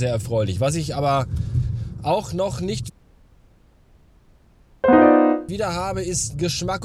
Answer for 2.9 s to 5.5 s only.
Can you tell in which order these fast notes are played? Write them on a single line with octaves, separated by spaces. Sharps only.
C5 B3 D#4 F4 D5